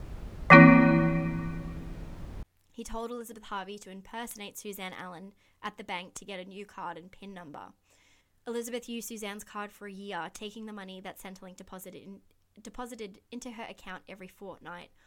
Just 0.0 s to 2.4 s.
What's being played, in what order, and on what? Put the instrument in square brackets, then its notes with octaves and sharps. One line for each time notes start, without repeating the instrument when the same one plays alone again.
[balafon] E3 F3 A#3 C4 E4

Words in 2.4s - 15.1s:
He told Elizabeth Harvey to impersonate Suzanne Allen at the bank to get a new card and PIN number. Elizabeth used Suzanne's card for a year, taking the money that Centrelink deposited, in, deposited into her account every fortnight